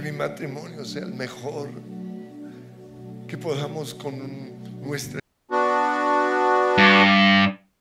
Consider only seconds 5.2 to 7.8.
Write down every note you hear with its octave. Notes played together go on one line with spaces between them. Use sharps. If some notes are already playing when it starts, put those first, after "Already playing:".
B3 D4 F#4
G2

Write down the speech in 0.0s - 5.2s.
mi matrimonio sea el mejor. Que podamos con nuestra